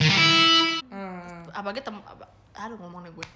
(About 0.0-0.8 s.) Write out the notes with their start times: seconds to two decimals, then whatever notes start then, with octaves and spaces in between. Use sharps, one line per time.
0.01 D#3
0.09 G3
0.17 E4